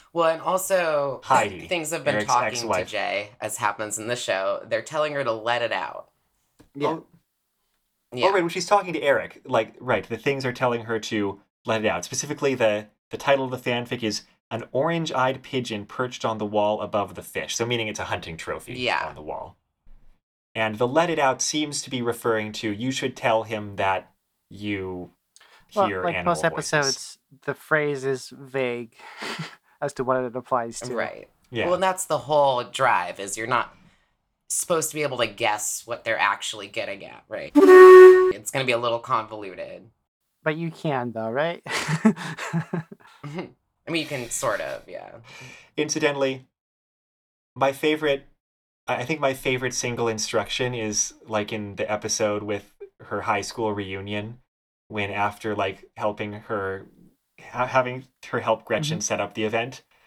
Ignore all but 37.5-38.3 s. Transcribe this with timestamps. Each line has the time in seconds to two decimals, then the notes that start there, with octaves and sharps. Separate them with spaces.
37.55 D4
37.61 G4
37.66 F#4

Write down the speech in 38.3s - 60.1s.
It's going to be a little convoluted. But you can though, right? I mean, you can sort of, yeah. Incidentally, my favorite, I I think my favorite single instruction is like in the episode with her high school reunion, when after like helping her, ha- having her help Gretchen mm-hmm. set up the event,